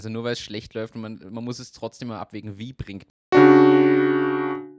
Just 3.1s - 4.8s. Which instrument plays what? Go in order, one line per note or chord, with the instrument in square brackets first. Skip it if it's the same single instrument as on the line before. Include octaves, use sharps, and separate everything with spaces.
[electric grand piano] C#3 D4 F#4